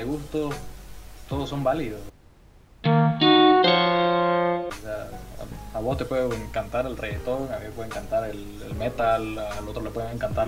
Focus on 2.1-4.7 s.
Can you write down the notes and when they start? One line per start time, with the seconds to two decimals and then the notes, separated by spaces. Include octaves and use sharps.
2.85 D#3 A#3
3.21 D#4 F#4
3.64 F3 C5 C#5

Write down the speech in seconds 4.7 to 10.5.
O sea, a, vos te puede encantar el reggaetón, a mí me puede encantar el, metal, al otro le puede encantar